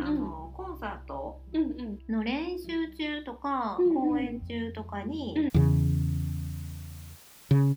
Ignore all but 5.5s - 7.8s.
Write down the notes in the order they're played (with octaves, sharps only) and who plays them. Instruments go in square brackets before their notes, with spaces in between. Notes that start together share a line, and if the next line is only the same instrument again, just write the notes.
[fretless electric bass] E2 C#3
C#3